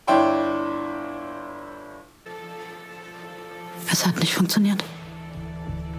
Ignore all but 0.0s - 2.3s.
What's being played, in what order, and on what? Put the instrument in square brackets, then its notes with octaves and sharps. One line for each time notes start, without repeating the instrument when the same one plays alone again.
[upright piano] G1 D4 E4 C#5 G5 C6